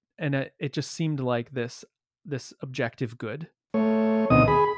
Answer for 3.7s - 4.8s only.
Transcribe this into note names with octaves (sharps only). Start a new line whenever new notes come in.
A3 C#5
D2 B2 D#3 C4 D#5 D#6
G#4 B5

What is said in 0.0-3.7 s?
and it just seemed like this this objective good